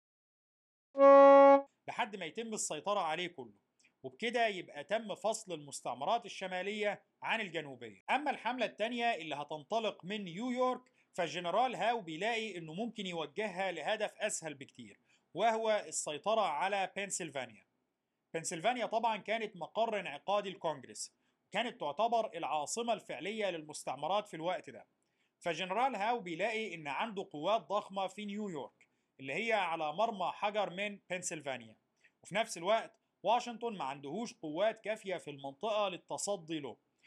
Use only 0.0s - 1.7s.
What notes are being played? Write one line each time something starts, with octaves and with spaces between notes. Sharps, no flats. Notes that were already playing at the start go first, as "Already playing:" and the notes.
C#4